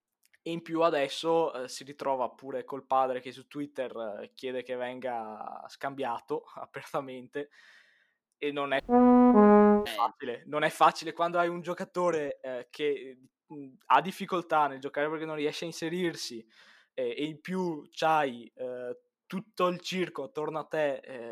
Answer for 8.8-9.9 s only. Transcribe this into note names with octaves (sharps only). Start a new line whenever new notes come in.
B3
G#3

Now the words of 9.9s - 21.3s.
facile, non è facile quando hai un giocatore eh, che mh, ha difficoltà nel giocare perché non riesce a inserirsi eh, e in più c'hai tutto il circo attorno a te